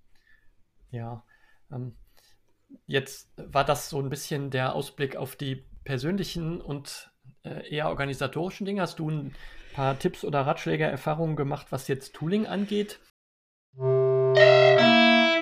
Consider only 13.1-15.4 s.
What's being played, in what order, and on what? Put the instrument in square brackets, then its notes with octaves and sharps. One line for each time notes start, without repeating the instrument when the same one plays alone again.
[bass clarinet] C3
[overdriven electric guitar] D#5 E5
[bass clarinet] A#3 [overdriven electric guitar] E4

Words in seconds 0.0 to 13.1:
Ja, ähm, jetzt war das so ein bisschen der Ausblick auf die persönlichen und äh, eher organisatorischen Dinge. Hast du ein paar Tipps oder Ratschläge, Erfahrungen gemacht, was jetzt Tooling angeht?